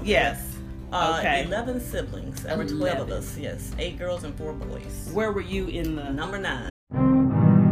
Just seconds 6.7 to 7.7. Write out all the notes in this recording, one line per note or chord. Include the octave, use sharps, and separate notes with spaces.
F1 C2 D#3 C4
G#2 B2 D#3 E3 G3